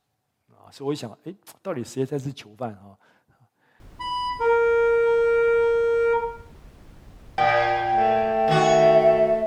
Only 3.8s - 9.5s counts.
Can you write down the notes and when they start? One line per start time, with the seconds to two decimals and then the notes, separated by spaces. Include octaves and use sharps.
4.00 B5
4.40 A#4
7.38 A#2 G5
7.94 A3
8.48 D#3 F#4 E5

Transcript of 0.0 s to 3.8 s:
啊，所以我想，哎，到底谁才是囚犯啊？